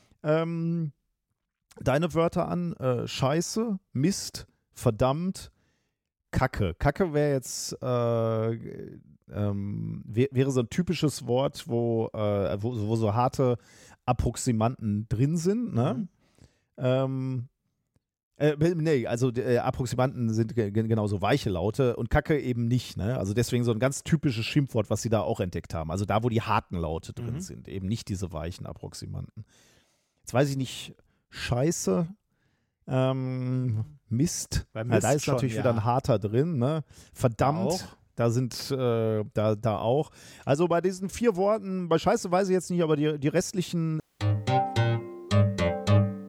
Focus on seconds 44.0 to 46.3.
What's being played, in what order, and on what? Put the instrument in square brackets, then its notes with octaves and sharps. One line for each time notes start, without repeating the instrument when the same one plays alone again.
[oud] G#2
C3
A#2
G#2
F2
G#2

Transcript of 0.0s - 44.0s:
ähm, deine Wörter an. Äh, Scheiße, Mist, verdammt, Kacke. Kacke wäre jetzt, äh, ähm, wär, wäre so ein typisches Wort, wo, äh, wo, wo so harte Approximanten drin sind, ne? Mhm. Ähm, äh, nee, also äh, Approximanten sind ge ge- genauso weiche Laute und Kacke eben nicht, ne? Also deswegen so ein ganz typisches Schimpfwort, was sie da auch entdeckt haben. Also da, wo die harten Laute drin Mhm. sind, eben nicht diese weichen Approximanten. Jetzt weiß ich nicht, Scheiße, ähm, Mist, Bei ja, Mist da ist schon, natürlich ja. wieder ein harter drin, ne? Verdammt. Da sind, äh, da, da auch. Also bei diesen vier Worten, bei Scheiße weiß ich jetzt nicht, aber die, die restlichen